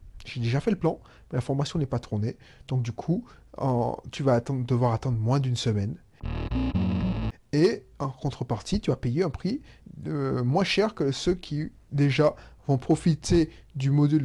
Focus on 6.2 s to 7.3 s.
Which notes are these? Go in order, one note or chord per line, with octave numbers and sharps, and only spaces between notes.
D#1
A#1 C4
F2 G#2 F#3 A#3
A1 F#3
G#1 A2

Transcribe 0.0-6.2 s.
J'ai déjà fait le plan, mais la formation n'est pas tournée. Donc du coup, tu vas devoir attendre moins d'une semaine.